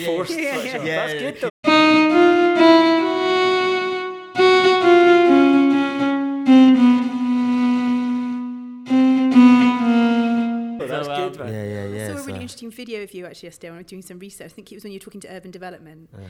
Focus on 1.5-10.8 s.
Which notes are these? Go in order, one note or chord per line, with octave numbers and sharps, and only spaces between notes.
D#4
F4
E4
F#4
F#4
F4
C#4
C#4
C4
B3
B3
C4
B3
A#3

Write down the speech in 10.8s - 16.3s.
kids That's are good, man. yeah yeah yeah I saw a so- really interesting video of you actually yesterday when I was doing some research. I think it was when you were talking to Urban Development,